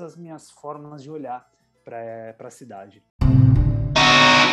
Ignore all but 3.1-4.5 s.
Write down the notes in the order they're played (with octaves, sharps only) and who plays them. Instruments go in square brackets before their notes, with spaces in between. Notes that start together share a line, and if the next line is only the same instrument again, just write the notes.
[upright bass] A1 C3
D3
[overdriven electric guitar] D#4 F#4